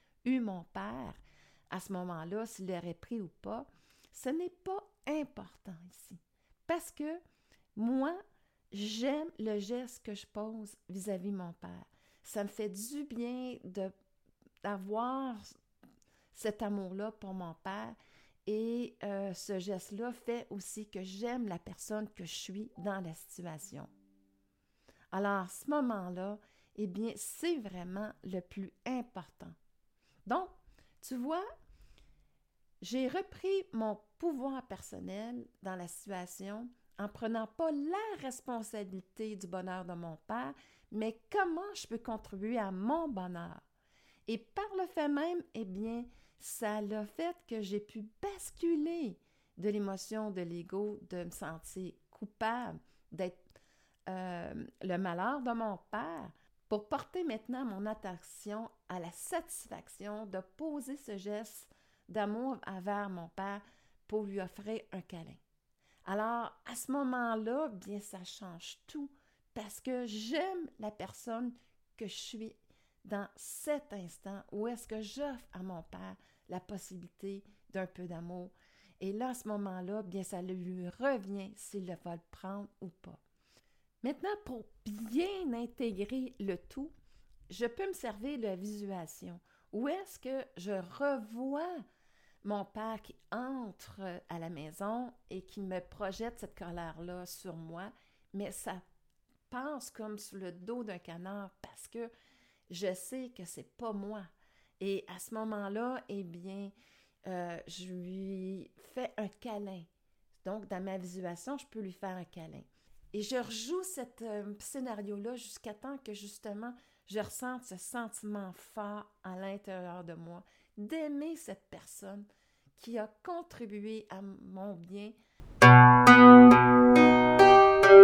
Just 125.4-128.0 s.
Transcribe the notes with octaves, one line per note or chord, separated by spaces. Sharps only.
B2
B3
B2
D#4
G4
G3